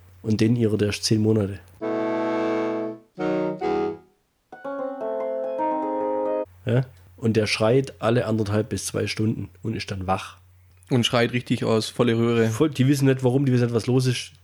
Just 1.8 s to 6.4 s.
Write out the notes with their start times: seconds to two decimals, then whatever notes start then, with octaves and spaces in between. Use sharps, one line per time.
1.82 B2 A3 E4 A4
3.19 D#3 F#3
3.62 E2 G2 F#4 G#4
4.52 F#5
4.64 C#4
4.79 C4
5.01 A3
5.20 C6
5.44 G#5
5.58 D#4
5.71 C4
5.82 G#4
6.00 G#4
6.25 D#5